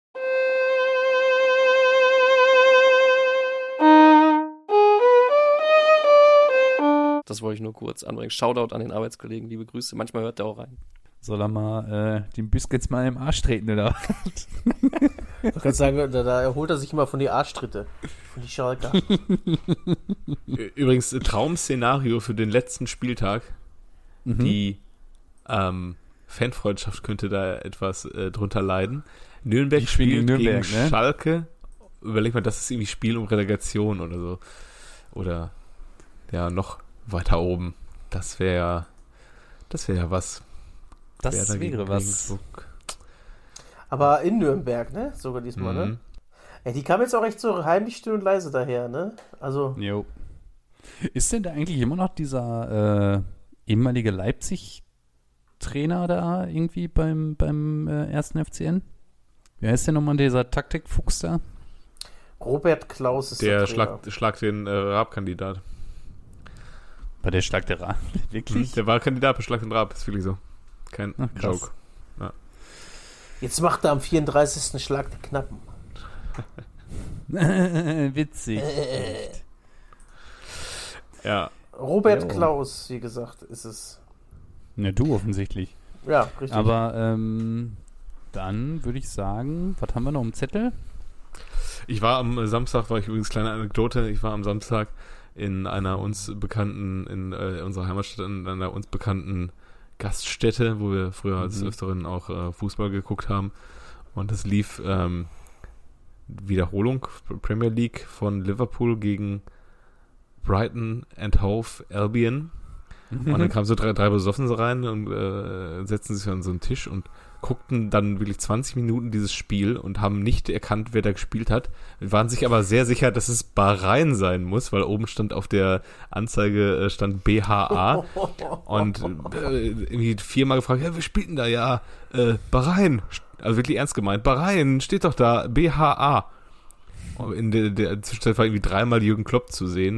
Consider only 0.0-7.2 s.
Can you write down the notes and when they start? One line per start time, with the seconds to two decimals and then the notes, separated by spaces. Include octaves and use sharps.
0.20 C5
3.82 D#4
4.71 G#4
5.02 B4
5.31 D5
5.61 D#5
6.06 D5
6.51 C5
6.82 D4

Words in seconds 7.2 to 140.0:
Das wollte ich nur kurz anbringen. Shoutout an den Arbeitskollegen, liebe Grüße. Manchmal hört er auch rein. Soll er mal äh, den Biscuits mal im Arsch treten, oder? ich kann sagen, da, da erholt er sich immer von die Arschtritte. Von die Schalker. Übrigens, Traum-Szenario für den letzten Spieltag. Mhm. Die ähm, Fanfreundschaft könnte da etwas äh, drunter leiden. Nürnberg spielt gegen gegen, Nürnberg, ne? Schalke. Überleg mal, das ist irgendwie Spiel um Relegation oder so. Oder ja, noch weiter oben. Das wäre ja, das wäre ja was. Das wäre was. Regensburg. Aber in Nürnberg, ne? Sogar diesmal, Mhm. ne? Ey, die kam jetzt auch echt so heimlich still und leise daher, ne? Also, Jo. Ist denn da eigentlich immer noch dieser äh, ehemalige Leipzig-Trainer da irgendwie beim, beim äh, ersten FCN? Wer ist denn nochmal dieser Taktikfuchs da? Robert Klaus ist Der der, schlag, schlag den äh, Raab-Kandidat. Bei der Schlag der Ra Wirklich? Der war Kandidat bei Schlag den Raab, ist wirklich so. Kein Ach. Joke. Jetzt macht er am 34. Schlag der Knappen. Witzig. Ja, Robert Jo. Klaus, wie gesagt, ist es. Na, du offensichtlich. Ja, richtig. Aber ähm, dann würde ich sagen, was haben wir noch im Zettel? Ich war am Samstag, war ich übrigens kleine Anekdote, ich war am Samstag in einer uns bekannten, in äh, unserer Heimatstadt, in einer uns bekannten Gaststätte, wo wir früher als Mhm. Öfteren auch äh, Fußball geguckt haben. Und es lief ähm, Wiederholung Premier League von Liverpool gegen Brighton and Hove Albion. Und dann kamen so drei, drei Besoffene rein und äh, setzten sich an so einen Tisch und guckten dann wirklich 20 Minuten dieses Spiel und haben nicht erkannt, wer da gespielt hat. Waren sich aber sehr sicher, dass es Bahrain sein muss, weil oben stand auf der Anzeige äh, stand BHA und äh, irgendwie viermal gefragt, ja, wer spielt denn da? Ja, äh, Bahrain. Also wirklich ernst gemeint. Bahrain steht doch da, BHA. In der, der Zwischenzeit war irgendwie dreimal Jürgen Klopp zu sehen.